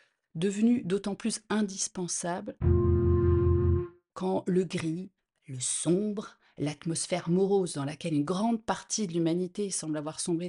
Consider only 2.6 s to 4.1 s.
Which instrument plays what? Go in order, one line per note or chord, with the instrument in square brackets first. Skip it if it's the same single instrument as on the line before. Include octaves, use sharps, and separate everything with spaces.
[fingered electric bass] F1 E2 A2 [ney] F4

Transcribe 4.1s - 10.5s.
quand le gris, le sombre, l'atmosphère morose dans laquelle une grande partie de l'humanité semble avoir sombré